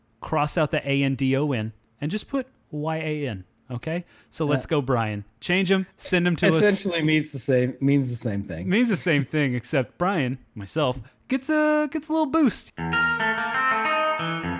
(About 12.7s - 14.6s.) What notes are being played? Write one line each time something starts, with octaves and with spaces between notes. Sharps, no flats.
E2
A#4
A3
A#3
C4
A3
D#4
E3
F2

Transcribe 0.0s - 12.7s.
cross out the A N D O N and just put Y A N. Okay, so let's go, Brian. Change him, send him to us. Essentially means the same means the same thing. means the same thing, except Brian, myself, gets a gets a little boost.